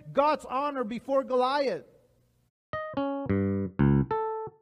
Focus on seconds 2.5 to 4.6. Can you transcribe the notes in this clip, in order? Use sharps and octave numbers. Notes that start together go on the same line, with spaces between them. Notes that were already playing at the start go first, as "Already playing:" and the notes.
D#5
C#4
G2
C#2
A4